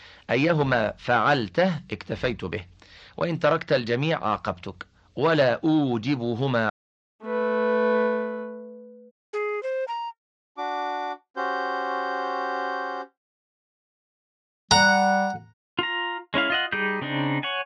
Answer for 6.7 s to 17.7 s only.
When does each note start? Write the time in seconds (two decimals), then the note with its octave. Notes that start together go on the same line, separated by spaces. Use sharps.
7.23 A3 B4
9.33 G#4
9.63 C5
9.88 A#5
10.58 D4 F#4 D6
11.36 C#4 F#4 G4 C5 G6
14.71 G3 F#5 A#5
15.79 F4 A#5
16.34 G#3 C#4 E4 F5
16.50 F4 D#5 F#5
16.72 G3 D#4 G4 G#4 G6
17.02 C#3 C4 D4 D#4
17.43 C#5 F#5 G#5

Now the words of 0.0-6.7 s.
أيهما فعلته اكتفيت به. وإن تركت الجميع عاقبتك. ولا أوجبهما